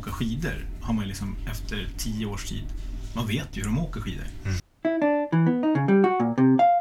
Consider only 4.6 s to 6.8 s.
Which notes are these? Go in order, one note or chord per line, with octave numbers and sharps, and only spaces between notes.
E4
D4
E3
B3
D#4
C#3
G3
F#4
A#2
C3
F5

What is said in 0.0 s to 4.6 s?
åka skidor har man ju liksom efter tio års tid, man vet ju hur de åker skidor